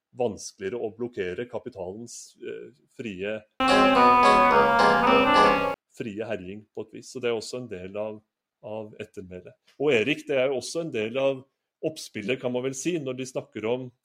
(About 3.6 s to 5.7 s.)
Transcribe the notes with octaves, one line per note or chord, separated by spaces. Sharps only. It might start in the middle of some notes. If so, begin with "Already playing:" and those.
Already playing: C4
G#3 C#4 F#4
B2 B3
G#3 C#4 F#4
C#2 A#3
C3 F3 G#3 B3
B3
C#2 C4
D4
C3 F3 G#3 B3
C#4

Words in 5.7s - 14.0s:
frie, herjing på et vis. Så Det er også en del av, av ettermælet. Og Erik, det er jo også en del av oppspillet, kan man vel si, når de snakker om